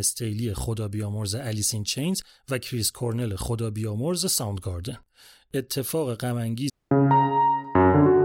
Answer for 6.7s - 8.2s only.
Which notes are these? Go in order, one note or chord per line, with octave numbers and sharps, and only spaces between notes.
C#3
A#5
F#2
D3
F#4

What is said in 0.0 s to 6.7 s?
استیلی خدا بیامرز Alice in Chains و کریس کورنل خدا بیامرز Soundgarden اتفاق غم